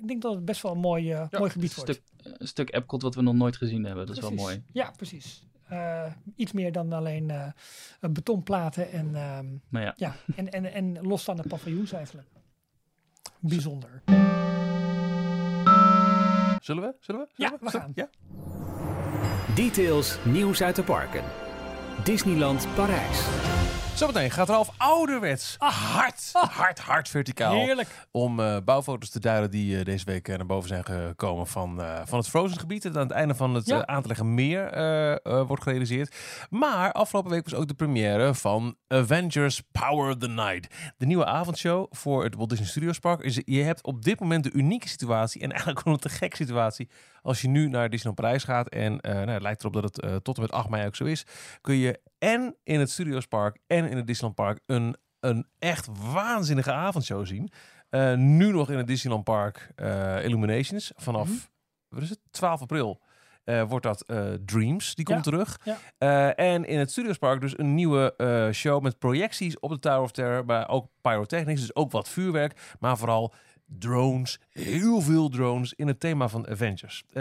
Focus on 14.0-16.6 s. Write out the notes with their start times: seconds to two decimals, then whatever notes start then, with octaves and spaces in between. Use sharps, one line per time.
14.08 F3 G3 D5
15.66 F#3 G#3 E6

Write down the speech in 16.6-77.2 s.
Zullen we? Zullen we? Ja, we gaan. Ja? Details, nieuws uit de parken. Disneyland Parijs. Zometeen gaat Ralf ouderwets hard, hard, hard verticaal Heerlijk. om eh, bouwfoto's te duiden die eh, deze week eh, naar boven zijn gekomen van, van het Frozen gebied. Dat aan het einde van het Ja. aan te leggen meer wordt gerealiseerd. Maar afgelopen week was ook de première van Avengers Power of the Night. De nieuwe avondshow voor het Walt Disney Studios Park. Is, je hebt op dit moment de unieke situatie en eigenlijk gewoon een te gekke situatie. Als je nu naar Disneyland Parijs gaat en nou, het lijkt erop dat het tot en met 8 mei ook zo is. Kun je en in het Studios Park en in het Disneyland Park een, een echt waanzinnige avondshow zien. Eh, nu nog in het Disneyland Park eh, Illuminations vanaf Mhm. wat is het? 12 april. eh, wordt dat Dreams, die komt terug. ja. En in het Studios Park dus een nieuwe show met projecties op de Tower of Terror. Maar ook pyrotechnics, dus ook wat vuurwerk. Maar vooral drones, heel veel drones in het thema van Avengers.